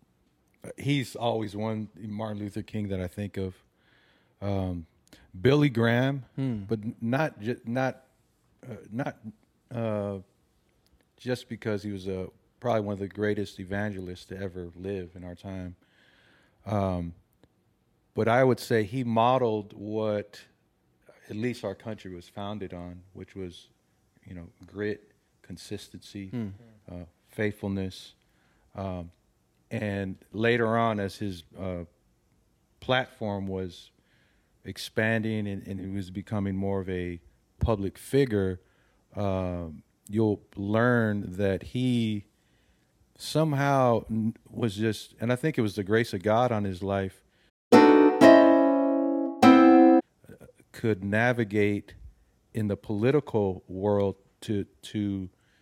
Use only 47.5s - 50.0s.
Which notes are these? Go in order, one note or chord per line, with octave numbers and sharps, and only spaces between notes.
D4 D#4 F#4 A4 B4
C#4 E4 C5 D5 D#5
B3 C4 E4 C5 F#5 G5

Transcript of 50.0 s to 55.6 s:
uh, could navigate in the political world to to